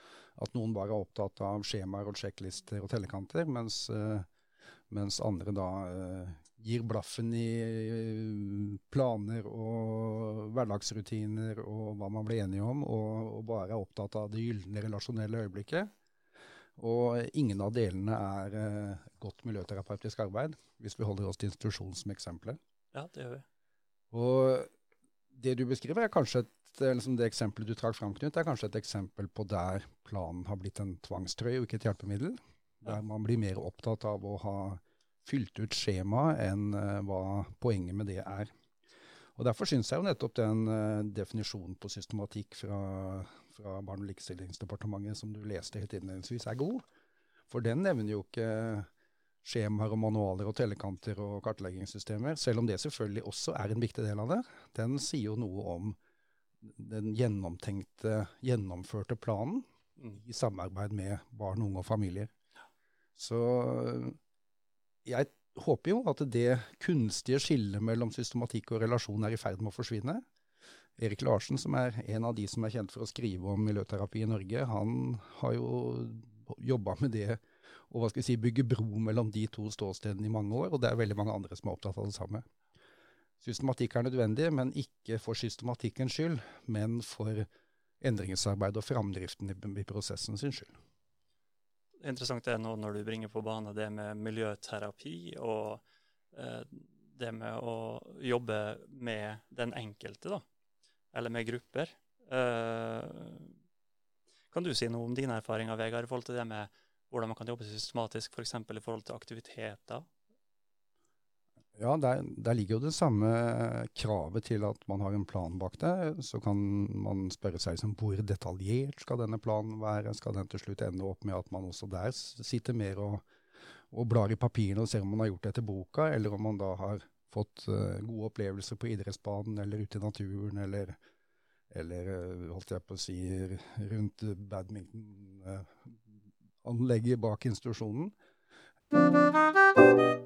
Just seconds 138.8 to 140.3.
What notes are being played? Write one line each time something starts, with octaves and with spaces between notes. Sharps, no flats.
D3 F3 C4 D4
D4
D#4
G4
B2 B3 D4 G4 C5 D5
D#5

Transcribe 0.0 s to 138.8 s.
At noen bare er opptatt av skjemaer og sjekklister og tellekanter, mens, eh, mens andre da gir blaffen i planer og hverdagsrutiner og hva man blir enige om, og, og bare er opptatt av det gylne relasjonelle øyeblikket. Og ingen av delene er eh, godt miljøterapeutisk arbeid, hvis vi holder oss til institusjonen som eksempler. Ja, det gjør vi. Og det du beskriver, er kanskje et, liksom det eksempelet du trakk fram, Knut, er kanskje et eksempel på der planen har blitt en tvangstrøye og ikke et hjelpemiddel. Der ja. man blir mer opptatt av å ha fylt ut skjema enn uh, hva poenget med det er. Og Derfor syns jeg jo nettopp den uh, definisjonen på systematikk fra, fra Barne- og likestillingsdepartementet som du leste helt innledningsvis, er god. For den nevner jo ikke skjemaer og manualer og tellekanter og kartleggingssystemer, selv om det selvfølgelig også er en viktig del av det. Den sier jo noe om den gjennomtenkte, gjennomførte planen mm. i samarbeid med barn, unge og familier. Så jeg håper jo at det kunstige skillet mellom systematikk og relasjon er i ferd med å forsvinne. Erik Larsen, som er en av de som er kjent for å skrive om miljøterapi i Norge, han har jo jobba med det og hva skal vi si, bygge bro mellom de to ståstedene i mange år, og det er veldig mange andre som er opptatt av det samme. Systematikk er nødvendig, men ikke for systematikkens skyld, men for endringsarbeid og framdriften i, i prosessen sin skyld interessant det nå når du bringer på bane det med miljøterapi og eh, det med å jobbe med den enkelte. da. eller med grupper. Eh, kan du si noe om dine erfaringer, Vegard, i forhold til det med hvordan man kan jobbe systematisk, f.eks. i forhold til aktiviteter? Ja, der, der, ligger jo det samme kravet til at man har en plan bak det. Så kan man spørre seg liksom, hvor detaljert skal denne planen være? Skal den til slutt ende opp med at man også der sitter mer og, og blar i papirene og ser om man har gjort det etter boka, eller om man da har fått uh, gode opplevelser på idrettsbanen eller ute i naturen, eller, eller uh, holdt jeg på å si rundt badmintonanlegget uh, bak institusjonen.